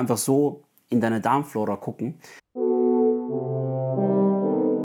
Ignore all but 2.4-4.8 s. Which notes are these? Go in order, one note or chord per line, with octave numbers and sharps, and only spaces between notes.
B3 F#4 A4
C3
C3 D#3 G3
D#3 B3 C4 D#4 A4